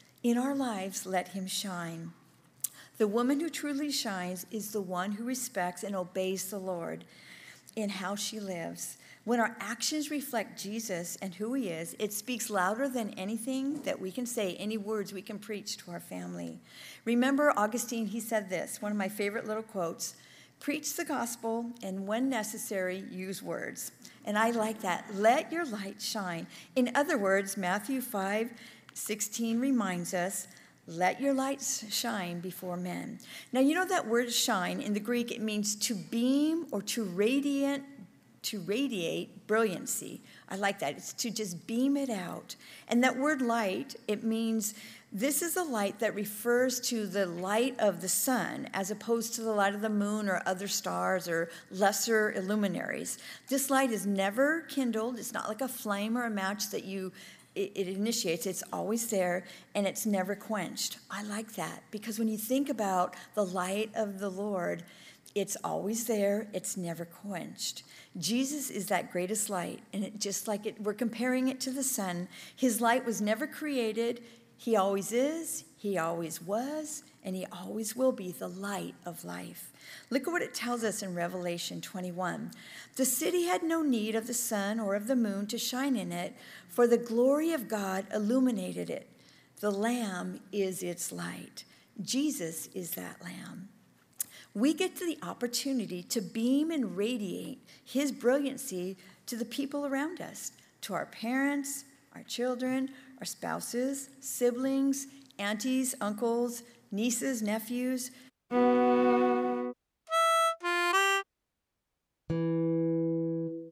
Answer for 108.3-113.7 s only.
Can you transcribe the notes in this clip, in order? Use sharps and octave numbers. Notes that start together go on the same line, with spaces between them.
B3 F#4
E5
F4
G4
E3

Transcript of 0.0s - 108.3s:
In our lives, let him shine. The woman who truly shines is the one who respects and obeys the Lord in how she lives. When our actions reflect Jesus and who he is, it speaks louder than anything that we can say, any words we can preach to our family. Remember Augustine, he said this, one of my favorite little quotes preach the gospel, and when necessary, use words. And I like that. Let your light shine. In other words, Matthew 5 16 reminds us let your lights shine before men. Now, you know that word shine in the Greek, it means to beam or to radiate to radiate brilliancy. I like that. It's to just beam it out. And that word light, it means this is a light that refers to the light of the sun as opposed to the light of the moon or other stars or lesser illuminaries. This light is never kindled. It's not like a flame or a match that you it, it initiates, it's always there, and it's never quenched. I like that because when you think about the light of the Lord, it's always there, it's never quenched. Jesus is that greatest light, and it, just like it, we're comparing it to the sun, his light was never created. He always is, he always was, and he always will be the light of life. Look at what it tells us in Revelation 21. The city had no need of the sun or of the moon to shine in it, for the glory of God illuminated it. The Lamb is its light. Jesus is that Lamb we get the opportunity to beam and radiate His brilliancy to the people around us, to our parents, our children, our spouses, siblings, aunties, uncles, nieces, nephews,